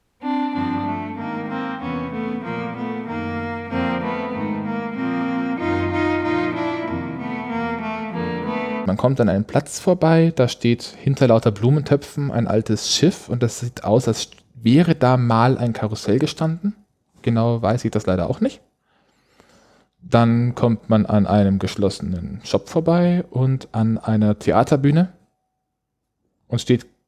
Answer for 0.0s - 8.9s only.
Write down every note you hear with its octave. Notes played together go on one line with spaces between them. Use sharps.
C4 D4
G2 D3 F3 C4 D4
A3
G#2 D#3 A#3
A#3 C4
E2 C3 E3 B3 C#4
A3 B3
A#2 F3 A#3
A3 B3
F#2 D#3 A#3
F2 D3 F3 A#3 C4
A3 B3
G#2 D#3 A3
A#3
A#2 F3 A#3 C4
F#2 D#3 D#4 F4
D#4 F4
A#2 F3 D#4 F4
D4 E4
F2 C3 D#3 A#3
A3 B3
E2 B2 A#3
A3
F2 D3 F3 A#3
A3 B3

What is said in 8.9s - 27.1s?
Man kommt an einen Platz vorbei, da steht hinter lauter Blumentöpfen ein altes Schiff und das sieht aus, als wäre da mal ein Karussell gestanden. Genau weiß ich das leider auch nicht. Dann kommt man an einem geschlossenen Shop vorbei und an einer Theaterbühne und steht